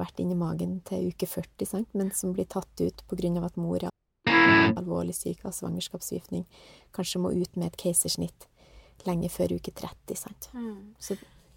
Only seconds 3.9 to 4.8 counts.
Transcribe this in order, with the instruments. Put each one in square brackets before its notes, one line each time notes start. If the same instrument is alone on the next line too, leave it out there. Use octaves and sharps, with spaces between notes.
[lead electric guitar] A#3 C#4 [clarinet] E4
[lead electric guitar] F#2 A2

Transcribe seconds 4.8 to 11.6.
alvorlig syk av svangerskapsforgiftning. Kanskje må ut med et keisersnitt lenge før uke 30, sant. Så